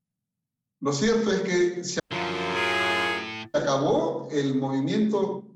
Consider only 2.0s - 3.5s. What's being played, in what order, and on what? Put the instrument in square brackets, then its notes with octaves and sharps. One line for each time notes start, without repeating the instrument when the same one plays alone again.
[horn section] F#2 [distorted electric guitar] D3 F3 [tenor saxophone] F4
[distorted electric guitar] A2 [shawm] G#4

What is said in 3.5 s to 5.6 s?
acabó el movimiento